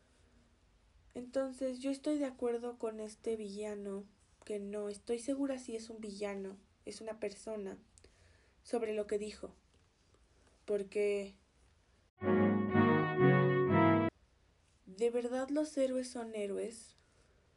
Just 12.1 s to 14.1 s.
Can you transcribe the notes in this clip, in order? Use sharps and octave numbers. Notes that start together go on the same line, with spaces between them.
G#2 F#3 A#3 C#4 F#4
G#2 D#3 A#3 F#4
C#3 F#3 B3 F#4
G#2 E3 A#3 E4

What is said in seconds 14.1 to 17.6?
de verdad los héroes son héroes